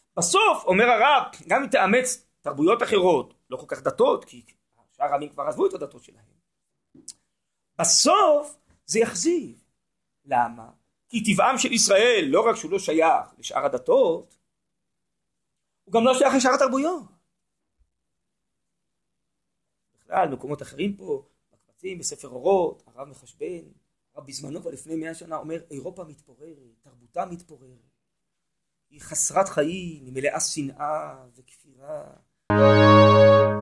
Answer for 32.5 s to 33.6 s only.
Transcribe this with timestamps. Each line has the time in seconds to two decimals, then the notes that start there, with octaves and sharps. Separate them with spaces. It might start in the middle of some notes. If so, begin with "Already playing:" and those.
Already playing: G#2 G#3 D#4
32.60 C#5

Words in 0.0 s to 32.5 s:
בסוף, אומר הרב, גם אם תאמץ תרבויות אחרות, לא כל כך דתות, כי שאר העמים כבר עזבו את הדתות שלהם, בסוף זה יכזיב. למה? כי טבעם של ישראל, לא רק שהוא לא שייך לשאר הדתות, הוא גם לא שייך לשאר התרבויות. בכלל, מקומות אחרים פה, בקבצים, בספר אורות, הרב מחשבן, הרב בזמנו כבר לפני מאה שנה אומר, אירופה מתפוררת, תרבותה מתפוררת. היא חסרת חיים, היא מלאה שנאה וכפירה,